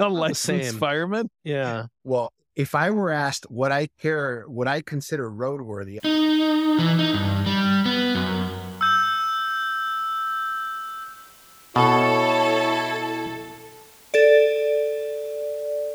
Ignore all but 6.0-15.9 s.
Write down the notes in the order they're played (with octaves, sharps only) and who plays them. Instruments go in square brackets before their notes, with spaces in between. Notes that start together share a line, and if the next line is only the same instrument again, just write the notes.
[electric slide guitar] D#4
E3
D#4
G2
G3
B3
F#2
[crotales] E6 G6
[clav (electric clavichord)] B2 [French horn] E4 [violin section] A4 [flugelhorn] C#5
[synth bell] A4 D5